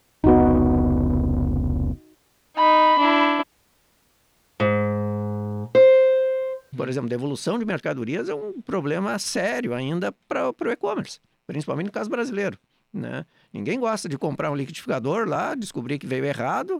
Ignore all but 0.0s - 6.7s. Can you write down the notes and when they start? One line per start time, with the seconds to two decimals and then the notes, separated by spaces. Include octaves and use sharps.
0.24 F1 C#2 B3 D#4 F#4
2.57 D#4 B5
2.99 D4 E4
4.60 G#2
5.75 C5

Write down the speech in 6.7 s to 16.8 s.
Por exemplo, devolução de mercadorias é um problema sério ainda para o e-commerce, principalmente no caso brasileiro. Né? Ninguém gosta de comprar um liquidificador lá, descobrir que veio errado.